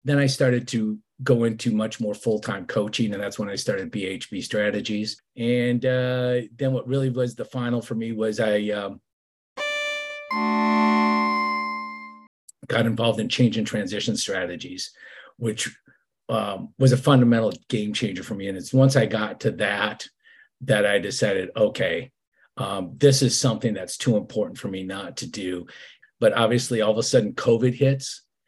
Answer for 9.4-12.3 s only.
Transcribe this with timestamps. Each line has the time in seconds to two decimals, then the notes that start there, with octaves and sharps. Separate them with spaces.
9.59 D5
10.31 A3 D4 F#4 C6